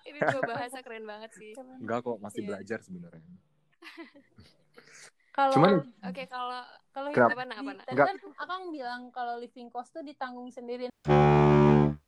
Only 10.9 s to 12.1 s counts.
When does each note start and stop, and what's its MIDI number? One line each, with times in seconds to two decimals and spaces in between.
11.08 11.88 38